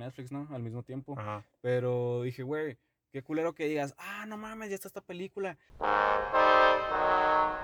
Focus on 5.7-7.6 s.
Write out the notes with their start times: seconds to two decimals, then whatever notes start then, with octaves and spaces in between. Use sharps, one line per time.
5.80 D#2 G#2
6.34 G3 D#4 A4 C5
6.90 B1 D#3 F#3